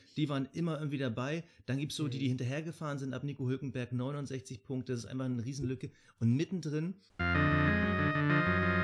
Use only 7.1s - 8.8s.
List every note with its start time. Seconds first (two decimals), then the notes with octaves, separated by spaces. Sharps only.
7.19 F2 F5
7.35 D3 D#5
7.51 F2
7.67 G#3
7.82 F#2
7.99 D3
8.15 D3
8.30 F3 D#5
8.46 F#2
8.62 F3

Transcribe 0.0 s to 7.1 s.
Die waren immer irgendwie dabei. Dann gibt's so die, die mhm. hinterhergefahren sind ab Nico Hülkenberg 69 Punkte. Das ist einfach eine Riesenlücke. Und mittendrin